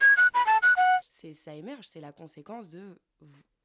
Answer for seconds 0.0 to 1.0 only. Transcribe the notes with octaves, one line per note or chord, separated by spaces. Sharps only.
G#6
F#6
B5
A5
F#6
F#5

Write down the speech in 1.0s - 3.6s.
C'est, ça émerge. C'est la conséquence de vous,